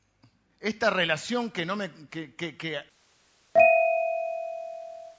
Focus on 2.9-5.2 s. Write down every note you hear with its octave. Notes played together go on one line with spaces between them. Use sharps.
E5 F5 D#7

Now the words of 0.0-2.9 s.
esta relación que, no me, que, que,